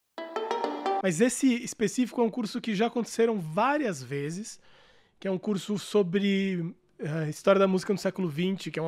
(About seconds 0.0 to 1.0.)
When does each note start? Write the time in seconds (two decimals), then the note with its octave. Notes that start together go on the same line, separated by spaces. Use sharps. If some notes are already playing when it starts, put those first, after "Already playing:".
0.18 E4
0.36 A4
0.51 A#4
0.64 D4
0.86 G4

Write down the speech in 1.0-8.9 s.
mas esse específico é um curso que já aconteceram várias vezes, que é um curso sobre uh, história da música no século XX, que é um